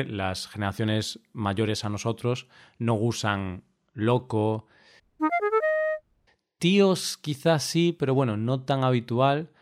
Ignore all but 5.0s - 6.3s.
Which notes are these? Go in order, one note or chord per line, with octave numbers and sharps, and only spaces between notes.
D#4
F5
G#4
A4
D#5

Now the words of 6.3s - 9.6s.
Tíos quizás sí, pero bueno, no tan habitual,